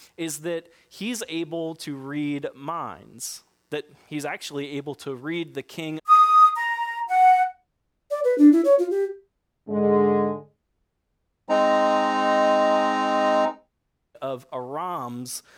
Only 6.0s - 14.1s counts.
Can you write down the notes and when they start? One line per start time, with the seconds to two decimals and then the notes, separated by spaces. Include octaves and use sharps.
6.07 D#6
6.56 A#5
7.09 F#5
8.11 D5
8.24 B4
8.38 D4
8.53 E4
8.65 C#5
8.79 F4
8.91 G4
9.69 G#2 D3 G#3
11.49 G#3 C4 D#4 A#5